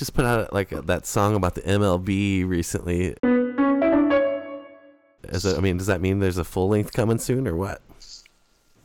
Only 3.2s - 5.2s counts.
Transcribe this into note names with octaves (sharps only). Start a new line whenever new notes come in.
B3
C#4
E4
D4
C#5